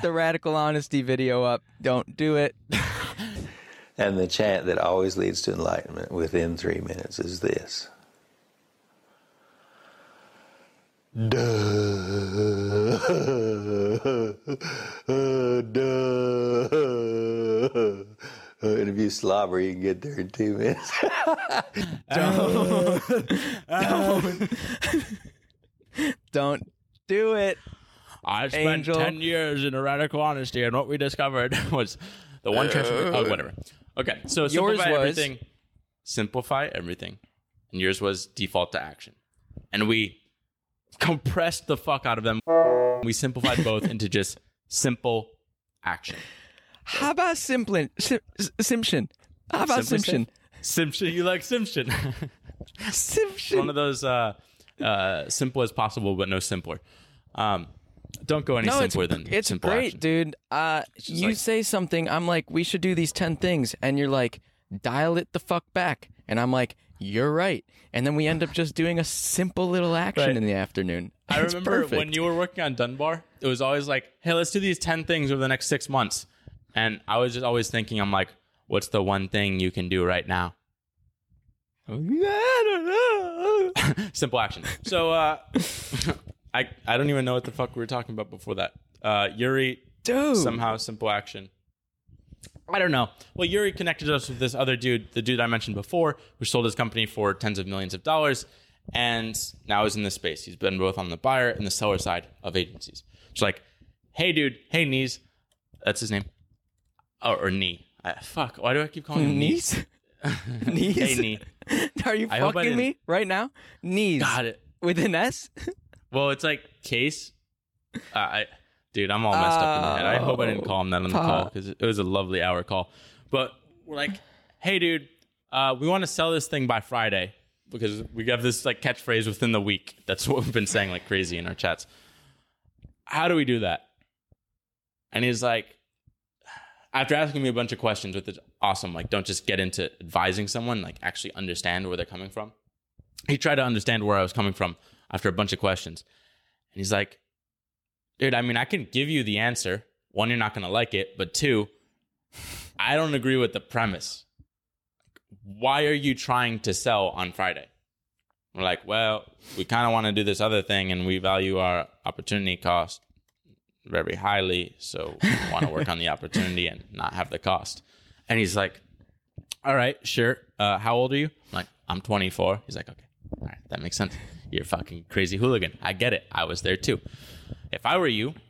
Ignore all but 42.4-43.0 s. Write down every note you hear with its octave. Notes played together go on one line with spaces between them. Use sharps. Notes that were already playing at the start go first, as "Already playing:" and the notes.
E3
B2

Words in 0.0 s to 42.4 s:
the radical honesty video up. Don't do it. And the chant that always leads to enlightenment within three minutes is this. Duh. Duh. And if you slobber, you can get there in two minutes. Don't don't, don't do it. I spent Angel. 10 years in a radical honesty, and what we discovered was the one transformation. Uh. Oh, whatever. Okay, so Yours simplify was- everything. Simplify everything. And yours was default to action. And we compressed the fuck out of them.